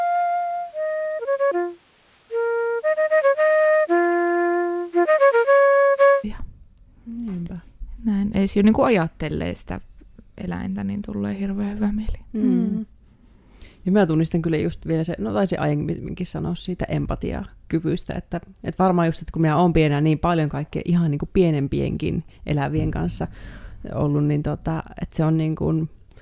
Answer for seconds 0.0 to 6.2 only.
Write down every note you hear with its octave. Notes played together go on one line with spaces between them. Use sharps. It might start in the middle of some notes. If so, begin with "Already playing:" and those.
Already playing: F5
D#5
A#4
C#5
C#5
F4
A#4
D#5
D#5
D#5
C#5
D#5
F4
F4
D#5
C#5
A#4
C#5
C#5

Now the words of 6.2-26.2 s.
Ja Niinpä. Näin. Ei se niin kuin ajattelee sitä eläintä, niin tulee hirveän hyvä mieli. Hmm. Ja mä tunnistan kyllä just vielä se, no taisin aiemminkin sanoa siitä empatiakyvystä, että, että varmaan just, että kun minä olen pienää niin paljon kaikkea ihan niin kuin pienempienkin elävien kanssa ollut, niin tota, että se on niin kuin